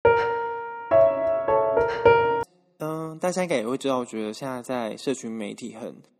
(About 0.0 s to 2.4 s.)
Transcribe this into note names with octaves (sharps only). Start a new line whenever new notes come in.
A#4
C#5 E5
A4 C#5
A#4
A#4